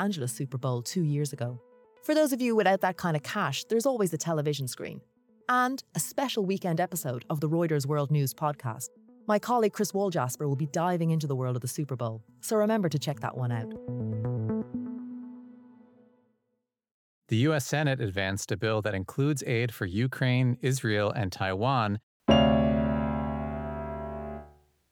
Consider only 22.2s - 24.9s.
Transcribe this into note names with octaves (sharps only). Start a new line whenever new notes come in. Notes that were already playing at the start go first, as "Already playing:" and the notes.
D2 C3 C#5 D5 F5 F7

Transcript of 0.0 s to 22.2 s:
Angeles Super Bowl two years ago. For those of you without that kind of cash, there's always a television screen and a special weekend episode of the Reuters World News podcast. My colleague Chris Walljasper will be diving into the world of the Super Bowl, so remember to check that one out. The U.S. Senate advanced a bill that includes aid for Ukraine, Israel, and Taiwan